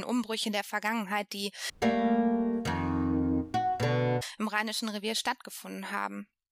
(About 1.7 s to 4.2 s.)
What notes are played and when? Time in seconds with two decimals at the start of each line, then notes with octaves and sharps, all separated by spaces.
1.82 G3 A3 A#3
2.65 F2 D#3
3.54 F#4
3.80 B2 D3